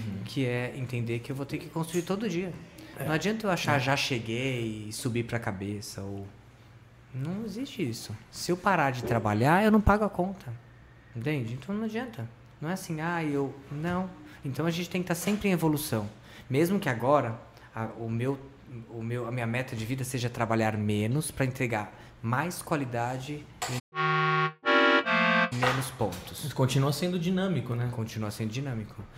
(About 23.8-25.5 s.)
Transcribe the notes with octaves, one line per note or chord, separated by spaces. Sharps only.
D#3 F#4
C4 C#4 E4 F#4 A#4 D5
F3 A3 A#3 C5